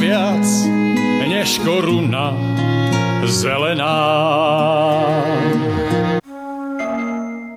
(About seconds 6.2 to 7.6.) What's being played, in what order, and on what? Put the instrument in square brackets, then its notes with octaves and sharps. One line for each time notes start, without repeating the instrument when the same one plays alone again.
[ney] C#4
[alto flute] A#3 [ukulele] D#5 E5 [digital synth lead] C7